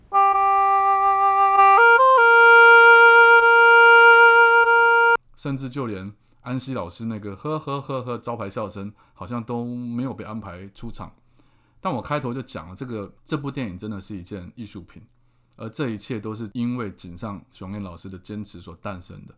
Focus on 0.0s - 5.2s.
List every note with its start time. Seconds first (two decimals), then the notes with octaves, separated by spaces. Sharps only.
0.13 G4
0.34 G4
1.57 G4
1.78 A#4
1.98 C5
2.18 A#4
3.41 A#4
4.65 A#4